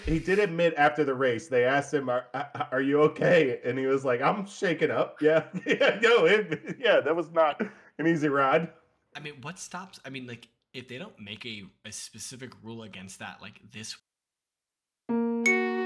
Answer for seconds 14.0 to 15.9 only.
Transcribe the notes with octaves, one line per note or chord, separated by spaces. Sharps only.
A#3
F#4 C#7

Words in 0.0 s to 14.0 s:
He did admit after the race. They asked him, "Are, are you okay?" And he was like, "I'm shaken up." Yeah, yeah, no, it, yeah. That was not an easy ride. I mean, what stops? I mean, like, if they don't make a, a specific rule against that, like this